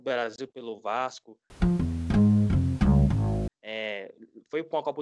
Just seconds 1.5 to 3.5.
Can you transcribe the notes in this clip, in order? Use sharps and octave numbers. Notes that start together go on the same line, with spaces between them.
F3
E2
G#2 G#3
F2 C3
C#2 G3
G#1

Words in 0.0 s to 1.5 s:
Brasil pelo Vasco,